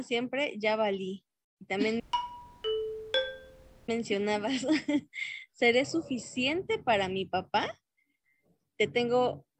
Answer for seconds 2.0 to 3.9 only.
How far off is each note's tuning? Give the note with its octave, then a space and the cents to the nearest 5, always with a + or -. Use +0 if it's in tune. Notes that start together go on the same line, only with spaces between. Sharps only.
B5 -30
A4 -10
C5 +0